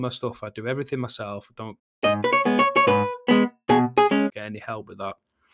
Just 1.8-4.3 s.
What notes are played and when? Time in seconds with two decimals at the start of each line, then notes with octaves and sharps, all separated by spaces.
2.04 G#2 D#5
2.24 B4
2.33 C#5
2.45 G#3 B3
2.59 C#5
2.76 C#5
2.87 G#2 B4
3.28 G#3 B3
3.69 B2 G#4
3.98 G#4
4.11 G#3 C#4